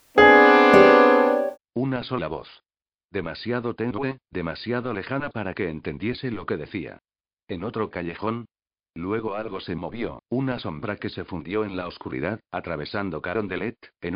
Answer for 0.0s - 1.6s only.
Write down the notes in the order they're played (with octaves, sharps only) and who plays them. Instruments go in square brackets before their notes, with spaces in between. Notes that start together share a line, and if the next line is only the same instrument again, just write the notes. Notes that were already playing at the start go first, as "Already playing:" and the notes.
[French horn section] B3 C4 D4 [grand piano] G#4
[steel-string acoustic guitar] G4 C#5 D5